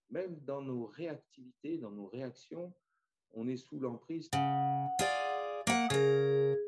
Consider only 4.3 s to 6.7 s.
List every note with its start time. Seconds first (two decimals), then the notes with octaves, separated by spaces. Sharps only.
4.33 C#3 F#5
4.99 F4 G#4 D5
5.67 A#3 F#5
5.90 C#3 G#4 A#4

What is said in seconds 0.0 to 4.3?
Même dans nos réactivités, dans nos réactions, on est sous l'emprise